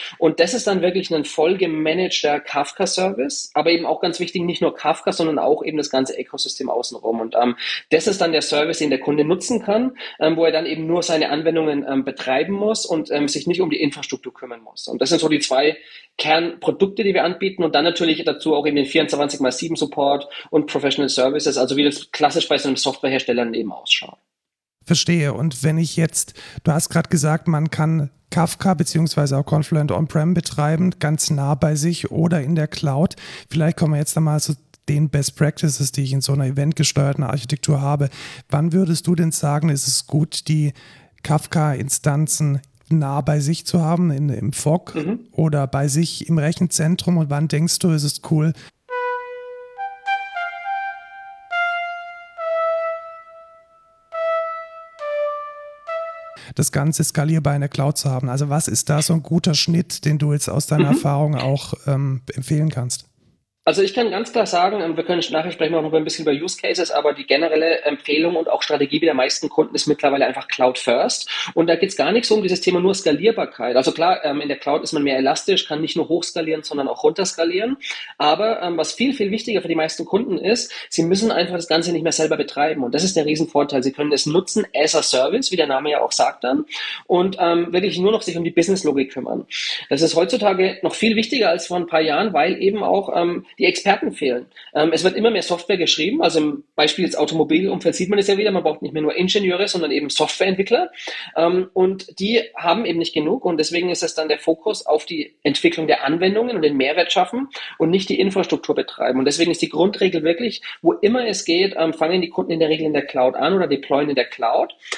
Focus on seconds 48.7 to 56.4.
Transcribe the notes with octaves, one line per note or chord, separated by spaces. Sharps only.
B4
G5
G5
F5
G5
F5
E5
E5
D5
E5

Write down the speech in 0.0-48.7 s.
Und das ist dann wirklich ein voll gemanagter Kafka-Service, aber eben auch ganz wichtig, nicht nur Kafka, sondern auch eben das ganze Ökosystem außenrum. Und ähm, das ist dann der Service, den der Kunde nutzen kann, ähm, wo er dann eben nur seine Anwendungen ähm, betreiben muss und ähm, sich nicht um die Infrastruktur kümmern muss. Und das sind so die zwei Kernprodukte, die wir anbieten und dann natürlich dazu auch eben den 24 x 7 Support und Professional Services, also wie das klassisch bei so einem Softwarehersteller eben ausschaut. Verstehe. Und wenn ich jetzt, du hast gerade gesagt, man kann Kafka beziehungsweise auch Confluent On-Prem betreiben, ganz nah bei sich oder in der Cloud. Vielleicht kommen wir jetzt einmal zu den Best Practices, die ich in so einer eventgesteuerten Architektur habe. Wann würdest du denn sagen, ist es gut, die Kafka-Instanzen nah bei sich zu haben, in, im FOG mhm. oder bei sich im Rechenzentrum? Und wann denkst du, ist es cool,